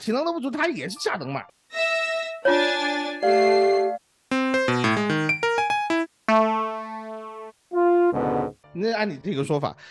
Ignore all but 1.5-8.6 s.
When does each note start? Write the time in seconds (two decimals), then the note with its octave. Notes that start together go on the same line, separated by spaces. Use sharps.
1.72 E5 E6 A#6
2.45 D4 F4 C#5 G#5 A6
3.23 A3 G4 D5 F5 C7
4.31 C4
4.54 C5
4.68 B2
4.84 A2
4.97 G#3
5.10 D#3
5.29 D7
5.43 A#4
5.58 G#5
5.70 G#5
5.90 E4
6.28 A3
7.73 F4
8.13 C#2 G#2 B2 D3 B3